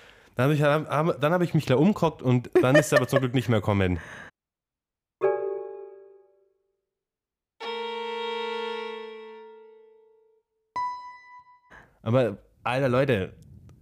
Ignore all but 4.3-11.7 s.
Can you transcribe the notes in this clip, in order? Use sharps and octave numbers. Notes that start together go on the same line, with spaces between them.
F#4 G4 A4 B4 D5 G#5
A3 A#4
B5